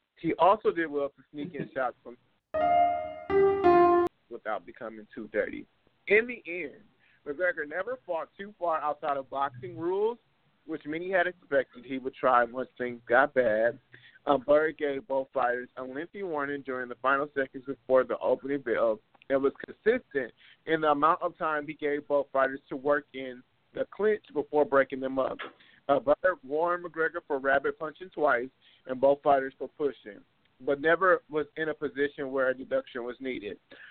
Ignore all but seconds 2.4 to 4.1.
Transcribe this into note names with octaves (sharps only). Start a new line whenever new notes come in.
D#5
F5
G4
F4